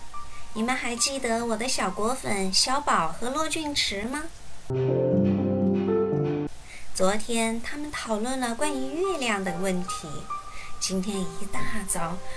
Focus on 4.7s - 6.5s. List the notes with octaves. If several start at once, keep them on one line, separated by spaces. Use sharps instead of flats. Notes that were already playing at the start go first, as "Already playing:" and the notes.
Already playing: C3
F3 D4 A4 C5
G2
G3 C4 F4
G3
F4 A4
D3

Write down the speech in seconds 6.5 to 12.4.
昨天他们讨论了关于月亮的问题，今天一大早，